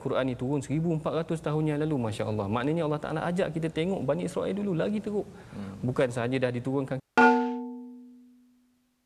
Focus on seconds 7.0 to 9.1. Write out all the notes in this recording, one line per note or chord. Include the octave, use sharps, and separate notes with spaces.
B3 A#4 A5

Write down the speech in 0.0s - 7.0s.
Quran ni turun 1400 tahun yang lalu masya-Allah. Maknanya Allah Taala ajak kita tengok Bani Israel dulu lagi teruk. Bukan sahaja dah diturunkan